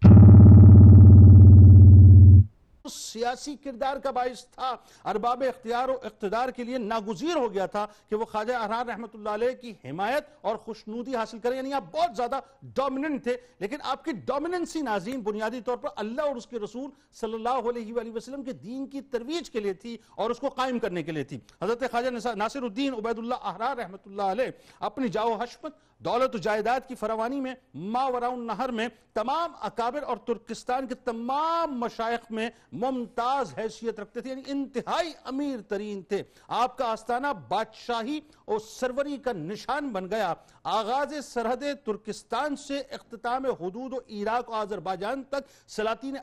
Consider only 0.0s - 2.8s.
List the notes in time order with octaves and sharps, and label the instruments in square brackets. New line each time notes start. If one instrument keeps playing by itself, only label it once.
[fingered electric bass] F#2 A2